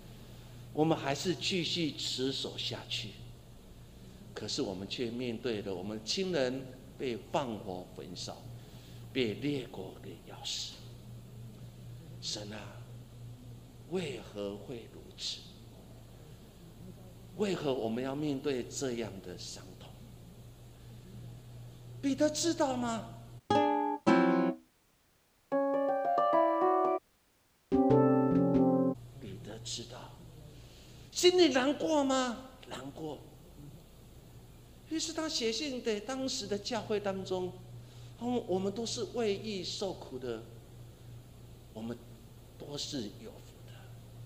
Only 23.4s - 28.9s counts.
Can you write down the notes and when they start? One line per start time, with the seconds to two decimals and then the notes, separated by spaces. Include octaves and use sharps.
23.50 D4 G#4
24.07 F3 F#3 C4 E4 F4
25.52 C#4
25.74 D5
25.88 G5
26.05 F5
26.18 D5
26.33 E4
26.61 F#4
26.85 D6
27.72 C4 C#4 G4
27.90 C3 D4 A4
28.31 F3 C#4
28.54 C4 G4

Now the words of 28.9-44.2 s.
彼得知道，心里难过吗？难过。于是他写信给当时的教会当中，我我们都是为义受苦的，我们都是有福的。